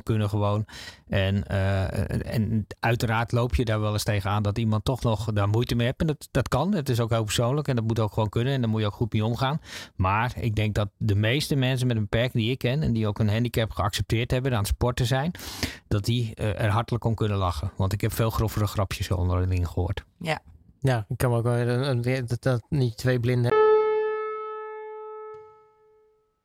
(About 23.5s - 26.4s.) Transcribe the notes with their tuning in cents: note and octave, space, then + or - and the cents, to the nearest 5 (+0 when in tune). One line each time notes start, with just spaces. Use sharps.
A4 -35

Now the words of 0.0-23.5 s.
kunnen gewoon. En, uh, en uiteraard loop je daar wel eens tegenaan dat iemand toch nog daar moeite mee heeft. En dat, dat kan. Het is ook heel persoonlijk. En dat moet ook gewoon kunnen. En daar moet je ook goed mee omgaan. Maar ik denk dat de meeste mensen met een beperking die ik ken. En die ook een handicap geaccepteerd hebben. aan het sporten zijn. Dat die er hartelijk om kunnen kunnen lachen. Want ik heb veel grovere grapjes onderling gehoord. Ja. Ja, ik kan me ook wel dat, dat niet twee blinden